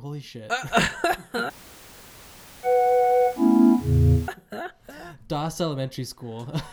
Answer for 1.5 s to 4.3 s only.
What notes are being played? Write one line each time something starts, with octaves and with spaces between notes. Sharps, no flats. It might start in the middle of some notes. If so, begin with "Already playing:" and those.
B4 F#5
A3 B3 C#4 E4
E2 A2 C#3